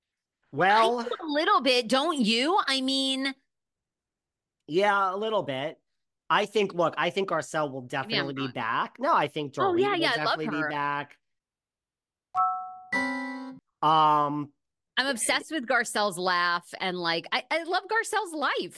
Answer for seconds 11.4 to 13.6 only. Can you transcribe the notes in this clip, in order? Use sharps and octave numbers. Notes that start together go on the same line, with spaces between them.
F#5 C#6 E6
C4 C#4 B4 B6